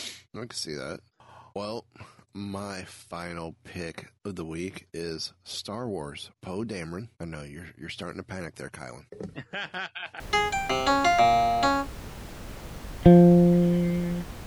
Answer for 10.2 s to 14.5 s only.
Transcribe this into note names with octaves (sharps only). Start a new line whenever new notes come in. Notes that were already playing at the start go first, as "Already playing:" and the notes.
G#4
G5
C3
C#4
F4
A#2
C#4
F3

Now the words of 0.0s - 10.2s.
I can see that. Well, my final pick of the week is Star Wars. Poe Dameron. I know you're you're starting to panic there, Kylan.